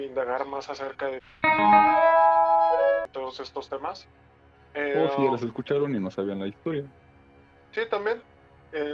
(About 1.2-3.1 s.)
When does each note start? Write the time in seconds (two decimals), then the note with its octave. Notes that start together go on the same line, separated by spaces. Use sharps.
1.44 D#4 A#5
1.58 G#3 G#5
1.73 D#4
1.82 E4 G#5
1.96 D#5
2.01 E5
2.15 G#5
2.30 G#5
2.44 G#5
2.59 G#5
2.72 B4
2.77 C#5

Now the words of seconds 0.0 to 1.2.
indagar más acerca de